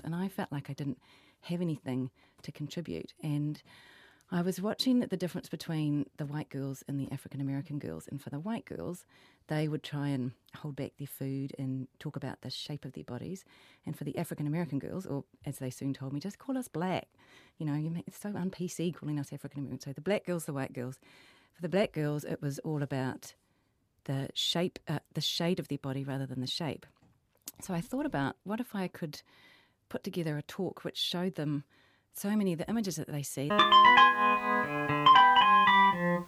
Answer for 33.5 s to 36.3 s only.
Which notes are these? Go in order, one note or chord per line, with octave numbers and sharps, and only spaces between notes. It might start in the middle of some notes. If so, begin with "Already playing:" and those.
Already playing: G#3
F4 D6
C6
B3 B5
G#5 C6
G#3
B3
D3
D3
C6
B3 G5 B5
B5
G3 G#5 C6
G3 B5 D6
F3